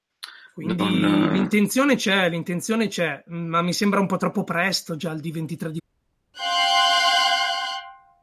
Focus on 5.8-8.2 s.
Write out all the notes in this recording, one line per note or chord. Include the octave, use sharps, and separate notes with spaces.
F5 G5 C6 F#6 G6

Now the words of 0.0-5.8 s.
Quindi non... l'intenzione c'è, l'intenzione c'è, ma mi sembra un po' troppo presto già il D23 di